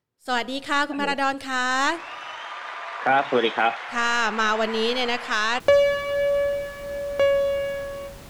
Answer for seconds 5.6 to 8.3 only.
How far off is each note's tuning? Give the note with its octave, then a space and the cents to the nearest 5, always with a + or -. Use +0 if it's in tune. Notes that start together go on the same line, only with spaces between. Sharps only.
C#5 +40
C#5 +10